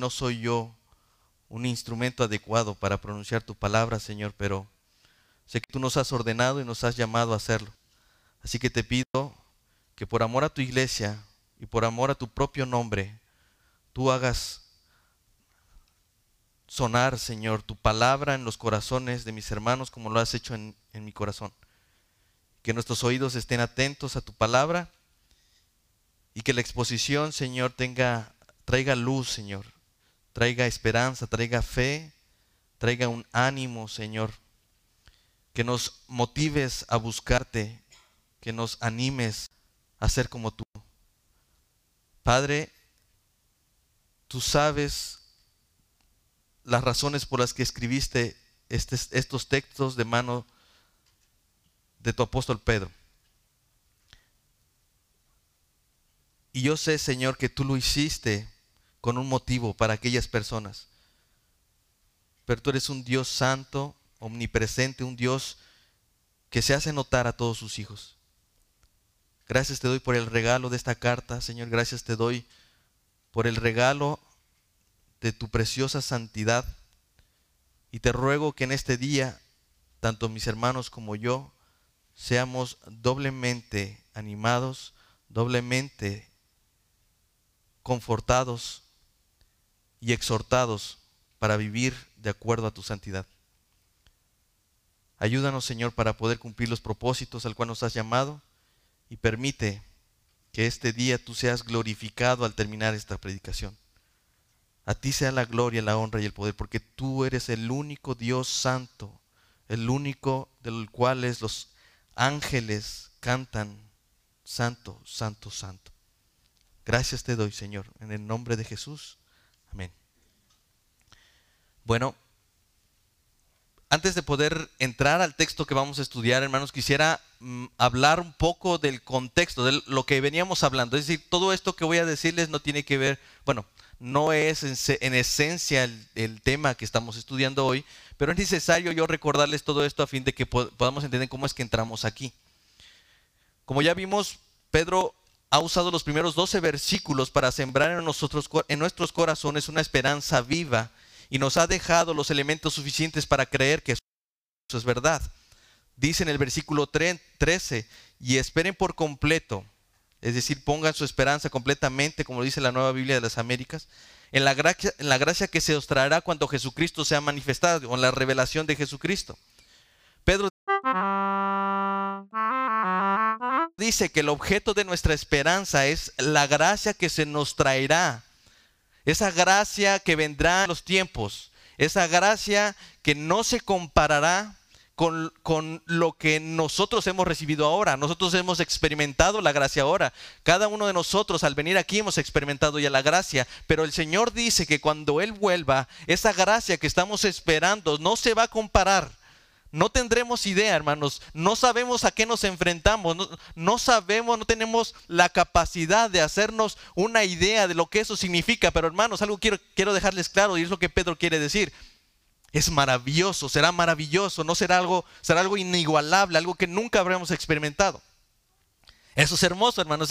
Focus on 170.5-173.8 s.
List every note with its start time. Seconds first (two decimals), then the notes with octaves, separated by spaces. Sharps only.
170.68 G4
170.85 C4
170.94 F#3
171.02 G3
172.34 A3
172.51 C4
172.68 A3
172.84 F#3
173.00 G3
173.16 A3
173.42 B3
173.50 C4
173.58 E4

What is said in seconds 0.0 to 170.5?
no soy yo un instrumento adecuado para pronunciar tu palabra, Señor, pero sé que tú nos has ordenado y nos has llamado a hacerlo. Así que te pido que por amor a tu iglesia y por amor a tu propio nombre, tú hagas sonar, Señor, tu palabra en los corazones de mis hermanos como lo has hecho en, mi corazón. Que nuestros oídos estén atentos a tu palabra y que la exposición, Señor, tenga, traiga luz, Señor, traiga esperanza, traiga fe, traiga un ánimo, Señor. Que nos motives a buscarte, que nos animes a ser como tú. Padre, tú sabes las razones por las que escribiste estos textos de mano de tu apóstol Pedro. Y yo sé, Señor, que tú lo hiciste con un motivo para aquellas personas. Pero tú eres un Dios santo, omnipresente, un Dios que se hace notar a todos sus hijos. Gracias te doy por el regalo de esta carta, Señor. Gracias te doy por el regalo de tu preciosa santidad. Y te ruego que en este día, tanto mis hermanos como yo, seamos doblemente animados, doblemente confortados y exhortados para vivir de acuerdo a tu santidad. Ayúdanos, Señor, para poder cumplir los propósitos al cual nos has llamado y permite que este día tú seas glorificado al terminar esta predicación. A ti sea la gloria, la honra y el poder, porque tú eres el único Dios santo, el único del cual los ángeles cantan, santo, santo, santo. Gracias te doy, Señor, en el nombre de Jesús. Amén. Bueno, antes de poder entrar al texto que vamos a estudiar, hermanos, quisiera mm, hablar un poco del contexto, de lo que veníamos hablando. Es decir, todo esto que voy a decirles no tiene que ver, bueno, no es en, esencia el, tema que estamos estudiando hoy, pero es necesario yo recordarles todo esto a fin de que podamos entender cómo es que entramos aquí. Como ya vimos, Pedro ha usado los primeros 12 versículos para sembrar en, nosotros, en nuestros corazones una esperanza viva y nos ha dejado los elementos suficientes para creer que eso es verdad. Dice en el versículo 13, y esperen por completo, es decir, pongan su esperanza completamente, como dice la nueva Biblia de las Américas, en la gracia, en la gracia que se os traerá cuando Jesucristo sea manifestado, o en la revelación de Jesucristo. Pedro